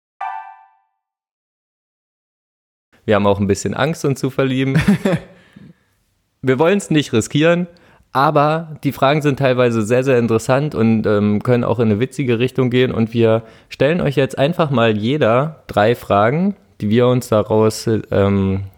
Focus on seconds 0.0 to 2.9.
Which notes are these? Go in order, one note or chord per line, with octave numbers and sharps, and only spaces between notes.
F#5 G5 A5 B5 D6